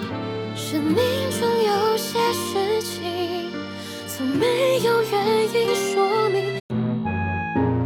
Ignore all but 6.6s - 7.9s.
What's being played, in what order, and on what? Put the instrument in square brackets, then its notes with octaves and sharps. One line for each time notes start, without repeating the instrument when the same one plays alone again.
[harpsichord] A1 [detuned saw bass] B2
[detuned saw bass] F#2 [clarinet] G#5
[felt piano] F2 G#4 A#5 [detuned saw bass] A#2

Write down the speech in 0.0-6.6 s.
生命中有些事情，从没有原因说明